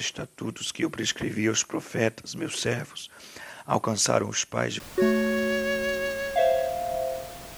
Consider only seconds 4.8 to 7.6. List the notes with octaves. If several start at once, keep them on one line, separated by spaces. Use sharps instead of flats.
A3 F#4 C#5
C5 E5 F5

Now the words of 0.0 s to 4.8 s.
estatutos que eu prescrevi aos profetas, meus servos, alcançaram os pais de